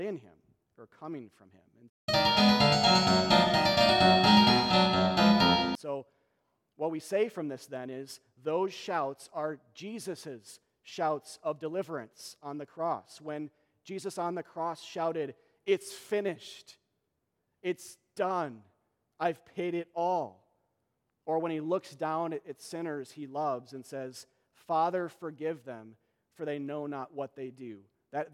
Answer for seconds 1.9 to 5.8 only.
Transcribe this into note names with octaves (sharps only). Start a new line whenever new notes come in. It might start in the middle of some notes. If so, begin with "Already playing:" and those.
D#5
D#3 D5
A#4
G#3 B3 G#4
B4
D3 F5
F#5
F#3 A#3 G#5
F#5
F#2 F#5
F3 A#3 D4 D#5
D#3 D#5
D5
A#3 D#4 D5
F#4
F#2 F#4
D#3 G#3 D#4 G#4
A#4
B2 G#4
F#3 D4
F#2
F3 G#3 B4
F2 A#4